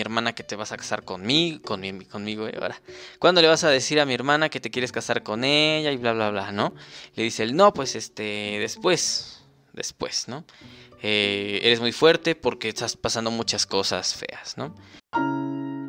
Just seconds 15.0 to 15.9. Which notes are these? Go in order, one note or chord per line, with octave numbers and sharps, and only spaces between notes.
C#3 E4 A#5 F6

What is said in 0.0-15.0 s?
hermana que te vas a casar conmigo, conmigo, conmigo eh, ahora. ¿Cuándo le vas a decir a mi hermana que te quieres casar con ella y bla bla bla, ¿no? Le dice él, "No, pues este, después, después, ¿no? Eh, eres muy fuerte porque estás pasando muchas cosas feas, ¿no?